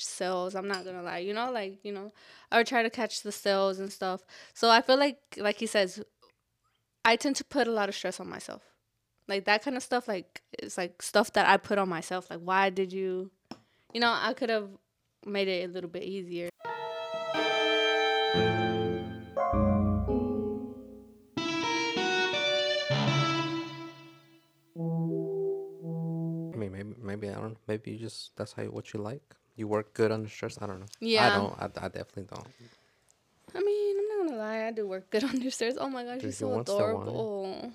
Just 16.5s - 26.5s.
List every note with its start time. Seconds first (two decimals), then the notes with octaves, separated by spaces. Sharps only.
16.65 A#4 E5 A5
17.34 D#4 A4 G5
18.34 F2 A2
19.37 C#5 D#5 F5 F#5 C6
19.53 B1 F#2 A#2 G#3 D#4 D6
20.08 A3 B3 C4 G#4
21.37 E4
21.64 A#4
21.97 F#4
22.34 D5
22.90 C#2
23.08 E4
24.76 E3
25.10 G4
25.82 E3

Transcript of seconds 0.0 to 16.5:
sales. I'm not gonna lie, you know, like you know, I would try to catch the sales and stuff. So I feel like, like he says, I tend to put a lot of stress on myself. Like that kind of stuff, like it's like stuff that I put on myself. Like, why did you, you know, I could have made it a little bit easier.